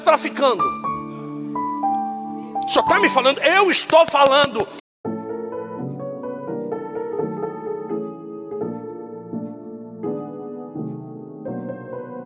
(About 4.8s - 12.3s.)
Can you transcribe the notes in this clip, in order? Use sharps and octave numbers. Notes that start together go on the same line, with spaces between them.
A2 F3 A3 C#4 A4
A#4
B4
C#3 F#3 B3 D4
C#5
B4
E3 G3 A#3 D4 A#4
A4
A#4
G#4
D#3 F#3 A3 A4
G#4
A4
G#4
E3 A3 C#4 G#4
G#4
A#2 F3 A#3 D4 A4
A#2 F3 A3 D4
D#3 G#3 B3 D4 G#4
C3 D#3 F#3 A3
B2 F#3 A#3 D4 C5
C5
B4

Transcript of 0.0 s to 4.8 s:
traficando. Só está me falando, eu estou falando,